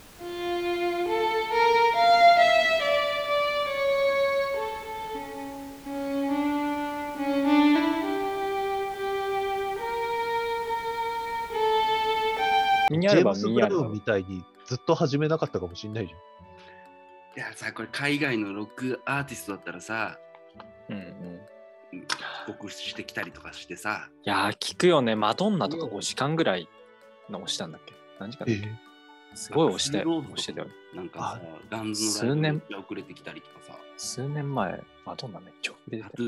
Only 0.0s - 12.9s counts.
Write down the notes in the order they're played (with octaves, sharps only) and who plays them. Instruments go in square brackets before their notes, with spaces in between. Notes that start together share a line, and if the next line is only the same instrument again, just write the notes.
[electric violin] F4
A4
A#4
F5
E5
D5
D5
C#5
A4
A4
C#4
C#4
D4
C#4
D4
E4
G4
G4
A#4
A#4
A4
G5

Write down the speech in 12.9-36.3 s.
ミニアルバムジェームス・ブラウンみたいにずっと始めなかったかもしんないじゃん。いやさ、これ海外のロックアーティストだったらさ、うんうん。帰国してきたりとかしてさ、いやー、聞くよね。マドンナとか5時間ぐらい の押したんだっけ？何時間だっけ？すごい押して、スローズ押してたよね。なんかさ、ガンズのライブめっちゃ遅れてきたりとかさ、数年前、マドンナめっちゃ遅れてタたよ。